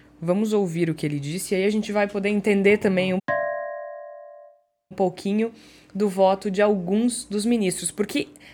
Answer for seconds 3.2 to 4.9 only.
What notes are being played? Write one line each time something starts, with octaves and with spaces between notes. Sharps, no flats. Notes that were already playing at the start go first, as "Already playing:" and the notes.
D5 E5 F5 C6 G#6 A#6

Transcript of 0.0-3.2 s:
Vamos ouvir o que ele disse e aí a gente vai poder entender também um